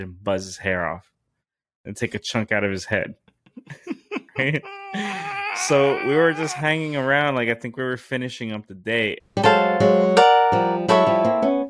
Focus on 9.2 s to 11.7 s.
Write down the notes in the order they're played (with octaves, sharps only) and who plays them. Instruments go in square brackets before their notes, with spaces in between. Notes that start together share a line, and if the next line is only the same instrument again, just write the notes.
[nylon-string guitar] G3
[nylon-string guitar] F#3 G#3 [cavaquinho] A4 C5 F5 A5
[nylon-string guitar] F#3 G#3
[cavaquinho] A#4 D5 F#5
[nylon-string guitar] F3 G3
[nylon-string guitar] F#3 G#3 [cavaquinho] E4 A4 C#5 E5
[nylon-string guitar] F3 G3
A#3 C4
B3 C#4